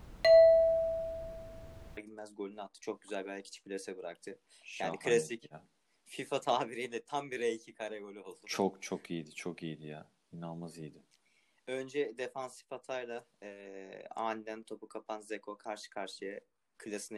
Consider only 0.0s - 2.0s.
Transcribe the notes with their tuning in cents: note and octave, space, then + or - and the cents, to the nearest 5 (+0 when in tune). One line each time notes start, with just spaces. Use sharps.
E5 -10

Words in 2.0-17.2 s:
girmez golünü attı. Çok güzel bir ayak içi plase bıraktı. Şahane yani klasik ya. FIFA tabiriyle tam bir R2 kare golü oldu. Çok çok iyiydi. Çok iyiydi ya. İnanılmaz iyiydi. Önce defansif hatayla e, aniden topu kapan Zeko karşı karşıya klasına